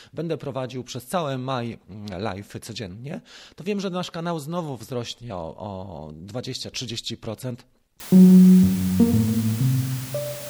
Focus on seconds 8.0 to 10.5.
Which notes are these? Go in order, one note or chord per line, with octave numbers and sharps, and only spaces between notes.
F#3
F#2
A#3
A2
C3
D5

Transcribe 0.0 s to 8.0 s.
będę prowadził przez cały maj live codziennie, to wiem, że nasz kanał znowu wzrośnie o, o 20-30%.